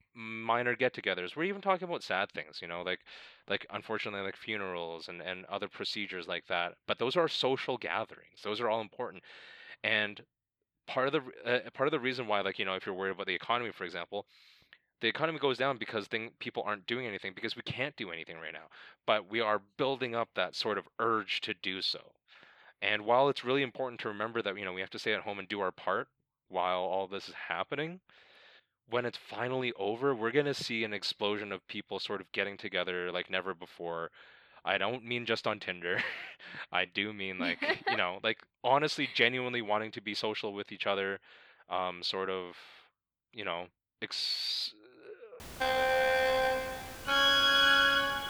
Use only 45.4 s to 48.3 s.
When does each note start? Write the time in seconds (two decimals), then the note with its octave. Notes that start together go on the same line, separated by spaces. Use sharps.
45.61 C4
47.08 C#4 F#6 G#6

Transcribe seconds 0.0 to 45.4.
minor get-togethers. We're even talking about sad things you know like like unfortunately like funerals and and other procedures like that. But those are social gatherings. Those are all important. And part of the uh, part of the reason why like you know if you're worried about the economy for example the economy goes down because thing, people aren't doing anything because we can't do anything right now. But we are building up that sort of urge to do so. And while it's really important to remember that you know we have to stay at home and do our part while all this is happening, when it's finally over, we're going to see an explosion of people sort of getting together like never before. I don't mean just on Tinder. I do mean like, you know, like honestly genuinely wanting to be social with each other, um sort of, you know, ex-